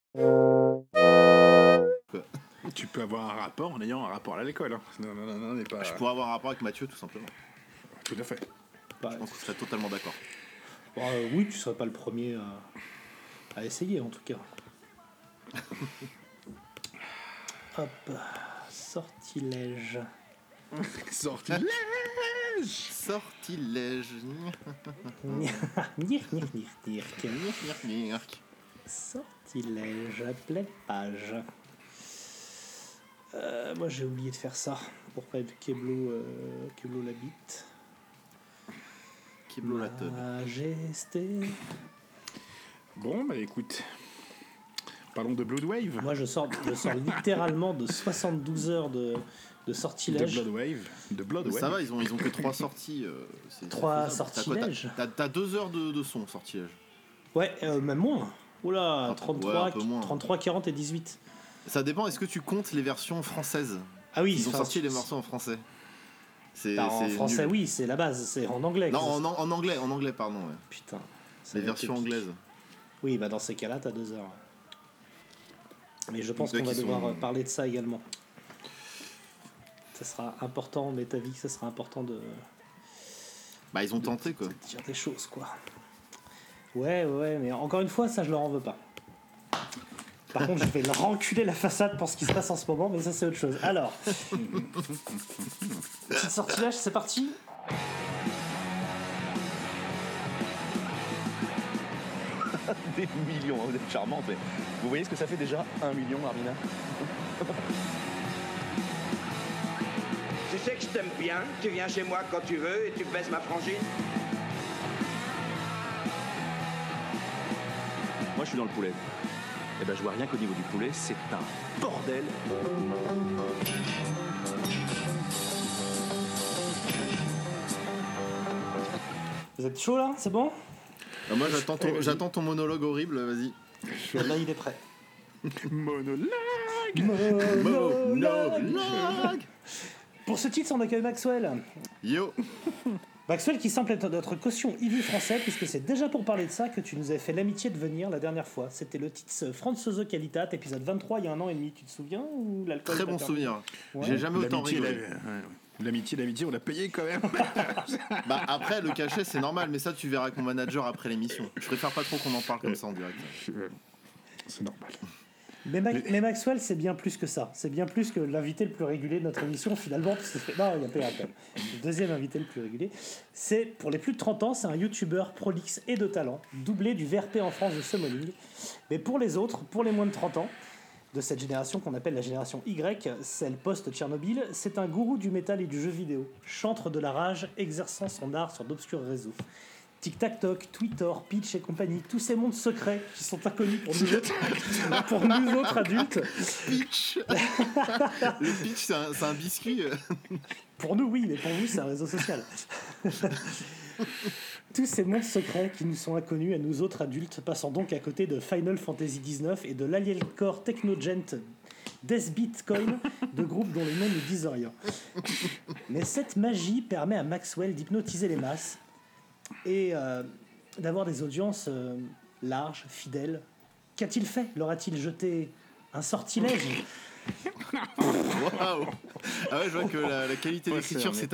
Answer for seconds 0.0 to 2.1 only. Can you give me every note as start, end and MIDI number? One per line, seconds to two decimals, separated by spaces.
0.17 0.76 48
0.17 0.69 70
0.95 1.86 41
0.95 1.92 71
0.95 1.75 75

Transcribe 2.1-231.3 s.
quoi. tu peux avoir un rapport en ayant un rapport à l'alcool. Hein. Non, non, non, non, pas. Je pourrais avoir un rapport avec Mathieu tout simplement. Tout à fait. bah, Je pense que tu serais totalement d'accord. bon, euh, oui, tu serais pas le premier à, à essayer en tout cas. Hop. Sortilège. Sortilège Sortilège. Nirk, nirk, nirk, nirk. Sortilège, pleine page. Euh, moi j'ai oublié de faire ça pour pas être Keblo, euh, Keblo la bite. Kiblo la teub. Majesté. Bon, bah écoute. Parlons de Blood Wave. Moi je sors, je sors littéralement de 72 heures de, de De sortilège. Blood Wave. De Blood Wave. ça va, ils ont, ils ont que trois sorties. euh, c'est- Trois. T'as sortilèges. T'as t'as deux heures de, de son sortilège. Ouais, euh, même moins. Oula, Un peu- ouais, 33, un peu moins. 33, 40 et 18. Ça dépend, est-ce que tu comptes les versions françaises Ah oui, Ils ont sorti les morceaux en français. C'est Bah, en français, nul. oui, c'est la base. C'est en anglais. Non, en, en anglais, en anglais, pardon. ouais. Putain. Les versions anglaises. Oui, bah dans ces cas-là, t'as deux heures. Mais je pense qu'on va devoir sont- euh, parler de ça également. Ça sera important, mais ta vie, ça sera important de, Bah, ils ont tenté quoi. de dire des choses, quoi. Ouais, ouais, mais encore une fois, ça, je leur en veux pas. Par contre, je vais leur enculer la façade pour ce qui se passe en ce moment, mais ça, c'est autre chose. Alors, petite sortilège, c'est parti. Des millions, hein, vous êtes charmante, mais vous voyez ce que ça fait déjà Un million, Armina Tu sais que je t'aime bien, tu viens chez moi quand tu veux et tu baisses ma frangine? Moi, je suis dans le poulet. Eh ben, je vois rien qu'au niveau du poulet, c'est un bordel. Vous êtes chaud là? C'est bon? Ah, moi, j'attends ton, j'attends ton monologue horrible, vas-y. Là, il est prêt. Monologue Monologue Pour ce titre, on accueille Maxwell. Yo Maxwell qui semble être notre caution Ivu français, puisque c'est déjà pour parler de ça que tu nous avais fait l'amitié de venir la dernière fois. C'était le titre Franzoso Qualitat, épisode 23, il y a un an et demi, tu te souviens ou l'alcool Très bon permis souvenir. Ouais. J'ai jamais autant rigolé. L'amitié, l'amitié, on l'a payé quand même. Bah, après, le cachet, c'est normal, mais ça, tu verras avec mon manager après l'émission. Je préfère pas trop qu'on en parle comme ça en direct. c'est normal. Mais, Ma- mais Maxwell, c'est bien plus que ça. C'est bien plus que l'invité le plus régulier de notre émission, finalement. parce que- Non, il y a pas. Le deuxième invité le plus régulier. C'est, pour les plus de 30 ans, c'est un youtubeur prolixe et de talent, doublé du VRP en France de Summoning. Mais pour les autres, pour les moins de 30 ans, de cette génération qu'on appelle la génération Y, celle post-Tchernobyl, c'est un gourou du métal et du jeu vidéo, chantre de la rage, exerçant son art sur d'obscurs réseaux. Tic Tac Toc, Twitter, Pitch et compagnie, tous ces mondes secrets qui sont inconnus pour nous autres, pour nous autres adultes. Pitch Le pitch, c'est un, biscuit. Pour nous, oui, mais pour vous, c'est un réseau social. Tous ces mondes secrets qui nous sont inconnus à nous autres adultes, passant donc à côté de Final Fantasy XIX et de l'Alien Core Technogent Death Bitcoin, de groupes dont les noms ne disent rien. Mais cette magie permet à Maxwell d'hypnotiser les masses et euh, d'avoir des audiences euh, larges, fidèles. Qu'a-t-il fait? Leur a-t-il jeté un sortilège? Waouh Ah ouais, je vois que la, la qualité Ouais, d'écriture s'est